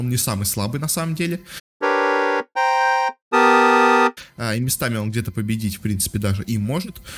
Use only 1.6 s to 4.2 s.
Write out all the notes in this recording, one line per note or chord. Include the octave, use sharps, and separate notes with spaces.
D4 G4 A#4 B4 C#5
C5 G5 A#5
B3 G4 A#4 A5 D#6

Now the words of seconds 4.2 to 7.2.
а, и местами он где-то победить, в принципе, даже и может.